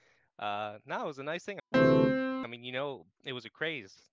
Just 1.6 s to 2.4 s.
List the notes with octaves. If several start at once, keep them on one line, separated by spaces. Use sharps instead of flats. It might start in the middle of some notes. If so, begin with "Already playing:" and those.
D2 C3 E3 A3 C4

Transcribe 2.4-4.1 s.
I mean, you know, it was a craze.